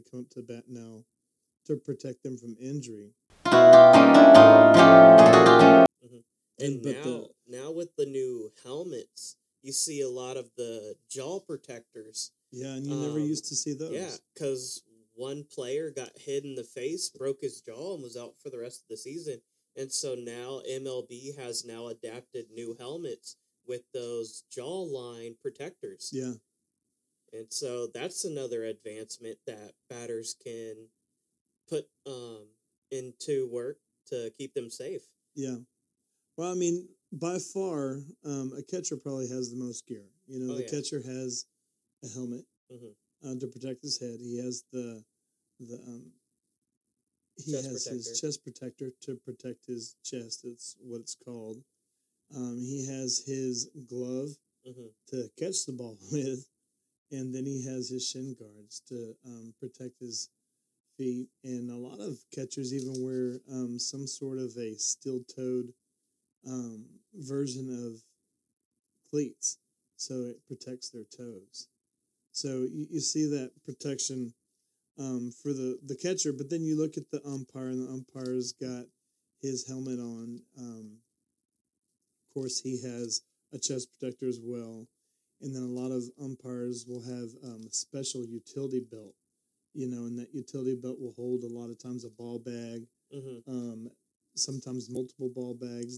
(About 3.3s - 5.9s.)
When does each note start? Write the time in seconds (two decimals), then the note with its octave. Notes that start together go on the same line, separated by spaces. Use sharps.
3.45 F4
3.51 B2 E4 F#4
3.73 F4 G4
3.93 G3 A#3 C#4 D#4 F4
4.14 D4 E4
4.34 A2 D#4 F4
4.74 F3 A3 C#4 F4 G4
5.18 A#2 G#4
5.26 A4
5.33 F#4 G#4
5.46 F4 G4
5.59 F3 A3 C#4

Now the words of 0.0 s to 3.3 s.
come up to bat now to protect them from injury.